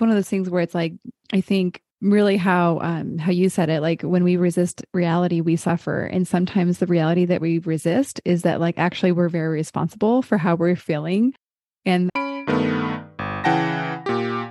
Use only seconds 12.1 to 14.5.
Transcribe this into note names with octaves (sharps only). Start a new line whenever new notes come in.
C#4 B5 D7
G2 D#3 A3 B3
G1
C#3 E3 F#5 G5 A5 A#6
A#2 G4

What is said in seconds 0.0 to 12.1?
one of those things where it's like I think really how um how you said it like when we resist reality we suffer and sometimes the reality that we resist is that like actually we're very responsible for how we're feeling and